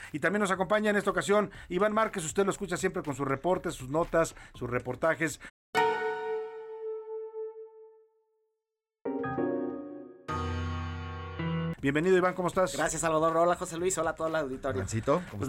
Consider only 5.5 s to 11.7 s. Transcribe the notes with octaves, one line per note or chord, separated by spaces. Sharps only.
A4 A#4 F#5
C4 C#4 G4 G#4 A#4
E2 C3 G5 D#6 G#6
C4 D4 F4 F#4 A#4 C#5
F2 B2 D#3 D#6
E3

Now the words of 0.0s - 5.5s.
Y también nos acompaña en esta ocasión Iván Márquez, usted lo escucha siempre con sus reportes, sus notas, sus reportajes.